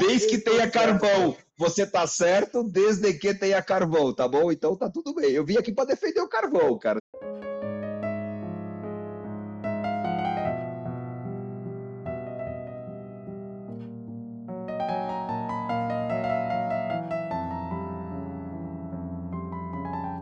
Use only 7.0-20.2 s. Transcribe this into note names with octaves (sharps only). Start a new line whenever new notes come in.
C5
G#3 C#5
C#5
G#2 D5
D#5
G#2 E5
F3
G#3
G#2
G#2 E5
F5
F3 F#5
F#5
G5
D#5
B2 E5
B2
G3
G3
B2 E5
D#5
E5
B2 D#5
D#5
G3
G3
A#2
A#2
F#3
D#5
G5
F#3 G#5
A#5
A#2 A5
B5
A#2 F5
D#5
F#3 E5
F5
E5
F#3 F5
E5
E3 F5
E5
F2 A5
A#5
G3 B5
C#3
E3
F2
G3 C6
B5
C#3 B5
G#5
A5
G5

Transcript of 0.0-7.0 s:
Desde eu que tenha certo. carvão. Você tá certo desde que tenha carvão, tá bom? Então tá tudo bem. Eu vim aqui para defender o carvão, cara.